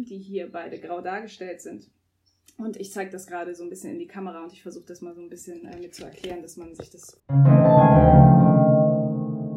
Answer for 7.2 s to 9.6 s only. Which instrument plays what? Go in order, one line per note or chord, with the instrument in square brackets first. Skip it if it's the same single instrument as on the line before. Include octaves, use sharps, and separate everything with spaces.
[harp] C#3
E3 A3 C4 D#4
C3 A5
D#3 G#3 G#5
D2 G5
C#3 F3 A3
C3
D#3